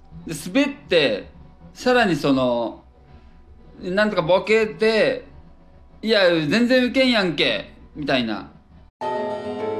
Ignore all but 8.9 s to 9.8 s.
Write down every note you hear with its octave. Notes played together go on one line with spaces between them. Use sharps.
B2 G#4 D#5 A5
A2
B2
G#2
C#4 E4 A4